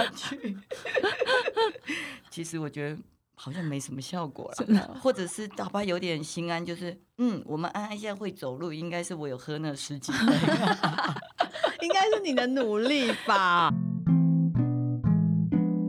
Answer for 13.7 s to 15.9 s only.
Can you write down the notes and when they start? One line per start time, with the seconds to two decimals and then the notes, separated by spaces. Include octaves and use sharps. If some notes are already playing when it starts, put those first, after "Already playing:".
Already playing: C3 F3 A3
14.07 E3 A3 C4
14.55 B2 G#3 B3 D4
15.04 A2 E3 G#3
15.52 F3 G#3 B3 D4